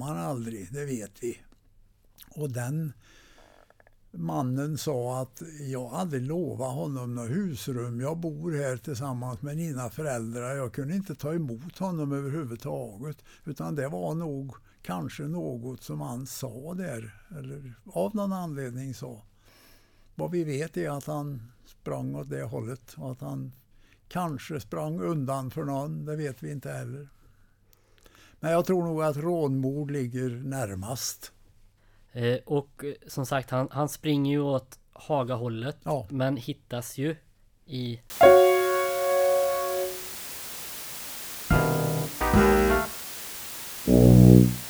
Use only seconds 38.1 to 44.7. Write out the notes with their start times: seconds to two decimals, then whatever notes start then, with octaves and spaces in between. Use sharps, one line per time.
38.21 F#4 C#5 F5
41.51 C2 B2 D#3 D4 F5
42.21 A1 B3 D#4 G4
42.33 A#1 D#2 G#3
42.70 A3 F5
43.87 B1